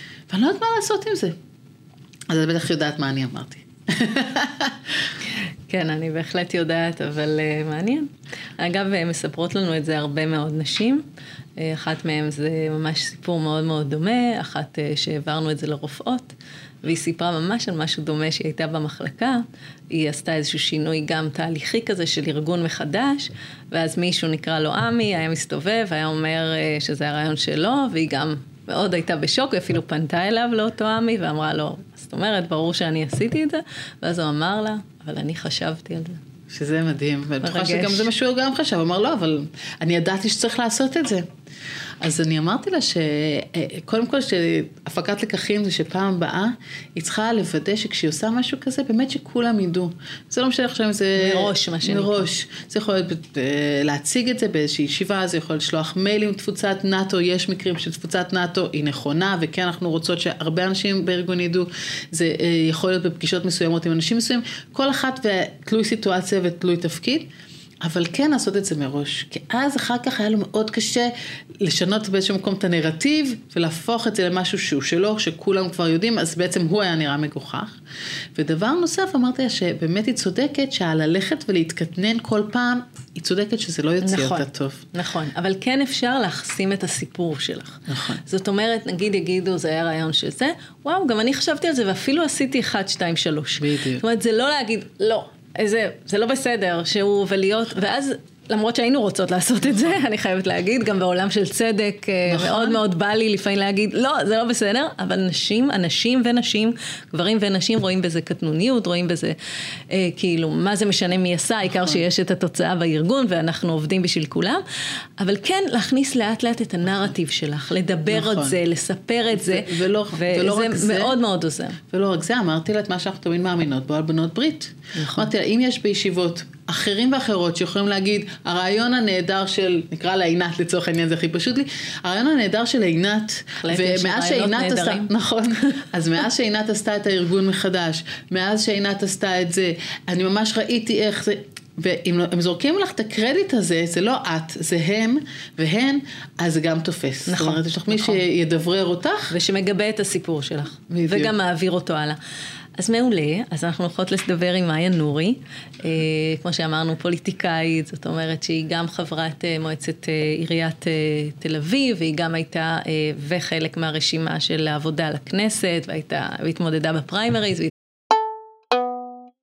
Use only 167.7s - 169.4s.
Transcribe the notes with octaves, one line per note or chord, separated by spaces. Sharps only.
A4
B3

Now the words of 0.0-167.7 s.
ואני לא יודעת מה לעשות עם זה. אז את בטח יודעת מה אני אמרתי. כן, אני בהחלט יודעת, אבל uh, מעניין. אגב, uh, מספרות לנו את זה הרבה מאוד נשים. Uh, אחת מהן זה ממש סיפור מאוד מאוד דומה, אחת uh, שהעברנו את זה לרופאות, והיא סיפרה ממש על משהו דומה שהיא הייתה במחלקה. היא עשתה איזשהו שינוי גם תהליכי כזה של ארגון מחדש, ואז מישהו נקרא לו עמי, היה מסתובב, היה אומר uh, שזה הרעיון שלו, והיא גם מאוד הייתה בשוק, היא אפילו פנתה אליו לאותו עמי ואמרה לו, זאת אומרת, ברור שאני עשיתי את זה, ואז הוא אמר לה, אבל אני חשבתי על זה. שזה מדהים, ואני בטוחה שגם זה מה שהוא גם חשב, אמר לא, אבל אני ידעתי שצריך לעשות את זה. אז אני אמרתי לה שקודם כל שהפקת לקחים זה שפעם הבאה היא צריכה לוודא שכשהיא עושה משהו כזה, באמת שכולם ידעו. זה לא משנה עכשיו אם זה... מראש, מה שנקרא. מראש. זה יכול להיות אה, להציג את זה באיזושהי ישיבה, זה יכול לשלוח מיילים תפוצת נאט"ו, יש מקרים שתפוצת נאט"ו היא נכונה, וכן אנחנו רוצות שהרבה אנשים בארגון ידעו, זה אה, יכול להיות בפגישות מסוימות עם אנשים מסוימים, כל אחת ותלוי סיטואציה ותלוי תפקיד. אבל כן לעשות את זה מראש, כי אז אחר כך היה לו מאוד קשה לשנות באיזשהו מקום את הנרטיב ולהפוך את זה למשהו שהוא שלו, שכולם כבר יודעים, אז בעצם הוא היה נראה מגוחך. ודבר נוסף, אמרתי לה שבאמת היא צודקת שעל ללכת ולהתקטנן כל פעם, היא צודקת שזה לא יוציא נכון, אותה טוב. נכון, אבל כן אפשר להחסים את הסיפור שלך. נכון. זאת אומרת, נגיד יגידו, זה היה רעיון של זה, וואו, גם אני חשבתי על זה ואפילו עשיתי 1, 2, 3. בדיוק. זאת אומרת, זה לא להגיד, לא, זה, זה לא בסדר, שהוא ולהיות, ואז למרות שהיינו רוצות לעשות את זה, אני חייבת להגיד, גם בעולם של צדק, אה, נכון. מאוד מאוד בא לי לפעמים להגיד, לא, זה לא בסדר, אבל נשים, אנשים ונשים, גברים ונשים רואים בזה קטנוניות, רואים בזה, אה, כאילו, מה זה משנה מי עשה, העיקר נכון. שיש את התוצאה בארגון ואנחנו עובדים בשביל כולם, אבל כן להכניס לאט לאט את הנרטיב שלך, לדבר נכון. את זה, לספר את זה, ו- ולא- ולא רק וזה זה. מאוד מאוד עוזר. ולא רק זה, אמרתי לה את מה שאנחנו תמיד מאמינות בו על בנות ברית. נכון. אמרתי לה, אם יש בישיבות אחרים ואחרות שיכולים להגיד, הרעיון הנהדר של, נקרא לה עינת לצורך העניין, זה הכי פשוט לי, הרעיון הנהדר של עינת, ומאז שעינת עשתה. נכון, אז מאז שעינת עשתה את הארגון מחדש, מאז שעינת עשתה את זה, אני ממש ראיתי איך זה... ואם הם זורקים לך את הקרדיט הזה, זה לא את, זה הם והן, אז זה גם תופס. נכון, זאת אומרת, יש לך מי נכון. שידברר אותך. ושמגבה את הסיפור שלך, בדיוק. וגם מעביר אותו הלאה. אז מעולה, אז אנחנו הולכות לדבר עם מאיה נורי, אה, כמו שאמרנו פוליטיקאית, זאת אומרת שהיא גם חברת אה, מועצת אה, עיריית אה, תל אביב, והיא גם הייתה אה, וחלק מהרשימה של העבודה לכנסת, והייתה, והתמודדה בפריימריז, והיא